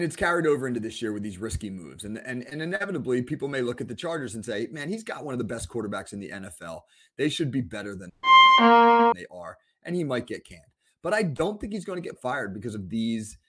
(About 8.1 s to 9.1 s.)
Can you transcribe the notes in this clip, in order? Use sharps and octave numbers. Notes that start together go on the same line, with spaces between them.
C6
A#3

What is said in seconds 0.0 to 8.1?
it's carried over into this year with these risky moves. And, and, and inevitably, people may look at the Chargers and say, man, he's got one of the best quarterbacks in the NFL. They should be better than